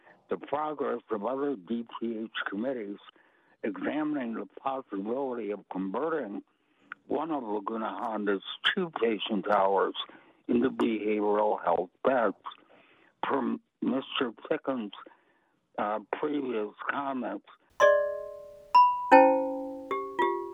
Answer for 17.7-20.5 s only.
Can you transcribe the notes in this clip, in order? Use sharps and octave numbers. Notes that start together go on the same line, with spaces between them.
G#4 D5 D#5 C6
B5
C#4 E4 C5 G5 A5
G4
F4 G4